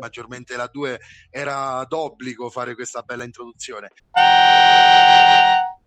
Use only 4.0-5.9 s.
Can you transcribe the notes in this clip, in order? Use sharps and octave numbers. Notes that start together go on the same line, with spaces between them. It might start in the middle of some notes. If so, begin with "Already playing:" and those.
F#5 G5 A#5